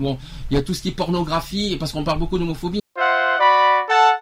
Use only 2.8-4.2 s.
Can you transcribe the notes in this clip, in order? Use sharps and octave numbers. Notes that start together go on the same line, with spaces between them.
F4 C5 E5 F#5
F#4 D5 B5
A4 F#5 A5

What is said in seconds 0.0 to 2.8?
Bon, il y a tout ce qui est pornographie, parce qu'on parle beaucoup d'homophobie.